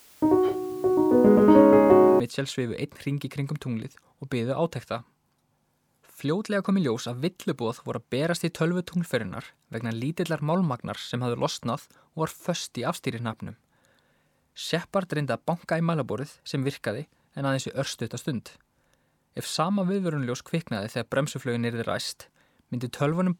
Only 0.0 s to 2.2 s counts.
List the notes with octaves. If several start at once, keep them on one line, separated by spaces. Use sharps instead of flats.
D#4
F#4
F#4
F#4
D#4
B3
G#3
G#3
D#4
C#4
G#4
F#4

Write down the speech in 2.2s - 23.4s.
Mitchell svifu einn ringi kringum tunglið og byðu átekta. Fljótlega komi ljós að villubóð voru að berast í tölvu tunglferinnar vegna lítillar málmagnar sem hafðu losnað og var föst í afstýrinafnum. Shepard reyndi að banka í malaborið sem virkaði en aðeins í örstuðta stund. Ef sama viðvörunljós kviknaði þegar bremsuflögin erði ræst, myndi tölvunum